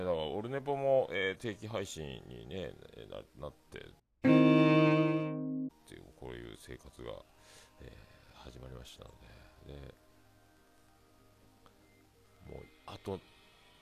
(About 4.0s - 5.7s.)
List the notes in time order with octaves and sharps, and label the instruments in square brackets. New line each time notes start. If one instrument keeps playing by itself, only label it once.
[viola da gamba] D#3 [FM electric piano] C4 [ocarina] E4